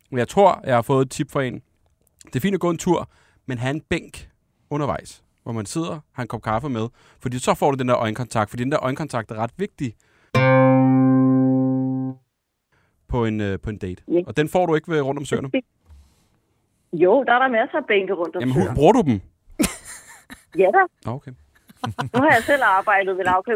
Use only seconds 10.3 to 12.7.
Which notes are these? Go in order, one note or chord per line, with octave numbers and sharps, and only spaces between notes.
C3 C4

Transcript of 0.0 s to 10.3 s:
Men jeg tror, jeg har fået et tip fra en. Det er fint at gå en tur, men have en bænk undervejs, hvor man sidder, har en kop kaffe med. Fordi så får du den der øjenkontakt, fordi den der øjenkontakt er ret vigtig